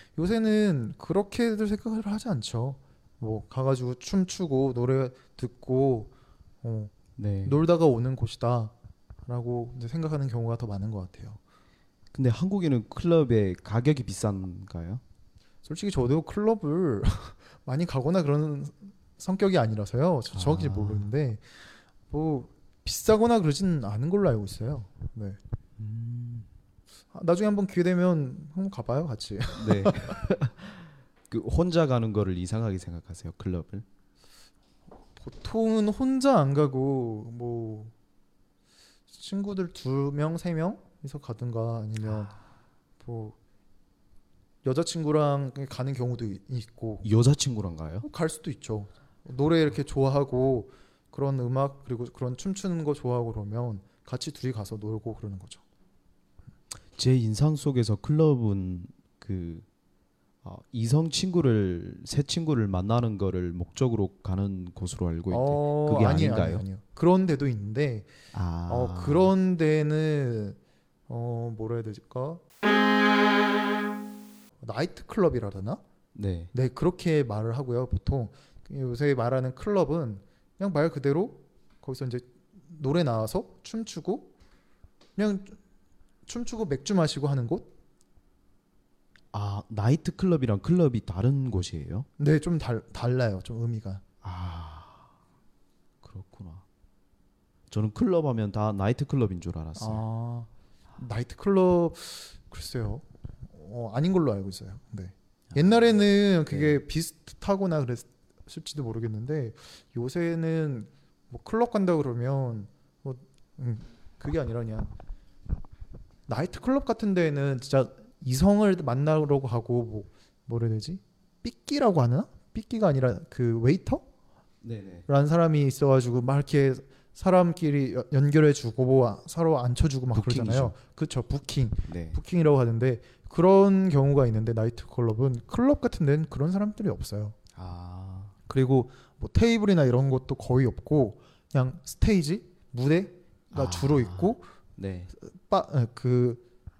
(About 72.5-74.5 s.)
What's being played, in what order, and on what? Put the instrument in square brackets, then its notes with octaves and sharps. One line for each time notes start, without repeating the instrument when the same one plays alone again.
[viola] G#3 C4